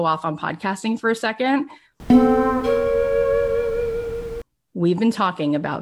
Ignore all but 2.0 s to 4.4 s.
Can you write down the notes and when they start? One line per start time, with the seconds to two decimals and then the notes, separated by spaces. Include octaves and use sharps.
2.10 B3 C4 A4
2.64 A#4 C#5